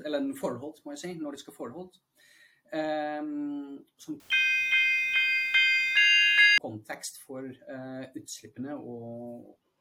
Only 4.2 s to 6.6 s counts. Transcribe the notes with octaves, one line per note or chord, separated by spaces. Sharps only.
G6 C7 D#7 G7
G6 C7 D#7 G7
G6 C7 D#7 G7
G6 C7 D#7 G7
G#6 C7 F7
G#6 C7 F7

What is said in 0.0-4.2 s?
eller forhold, må jeg si, nordiske forhold. som